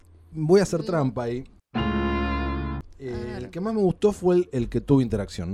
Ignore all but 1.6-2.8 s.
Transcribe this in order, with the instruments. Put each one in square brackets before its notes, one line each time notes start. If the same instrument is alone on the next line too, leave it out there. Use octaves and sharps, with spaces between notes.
[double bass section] C#2 [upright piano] A2 G#4 F7 [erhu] F4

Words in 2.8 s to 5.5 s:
Eh, Ah, el que más me gustó fue el, el que tuvo interacción.